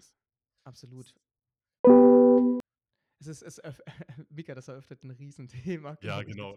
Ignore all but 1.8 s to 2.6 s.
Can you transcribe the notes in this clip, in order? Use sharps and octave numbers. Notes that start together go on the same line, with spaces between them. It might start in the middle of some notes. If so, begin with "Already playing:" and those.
B3 G4 B4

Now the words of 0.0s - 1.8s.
ist Absolut.